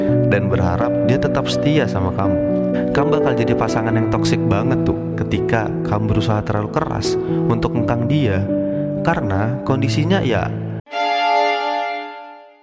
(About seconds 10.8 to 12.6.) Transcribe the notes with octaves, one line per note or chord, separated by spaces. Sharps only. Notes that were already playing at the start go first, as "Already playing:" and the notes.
D4 G#4 F5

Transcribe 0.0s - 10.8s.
Dan berharap dia tetap setia sama kamu. Kamu bakal jadi pasangan yang toksik banget tuh Ketika kamu berusaha terlalu keras untuk ngekang dia. Karena kondisinya ya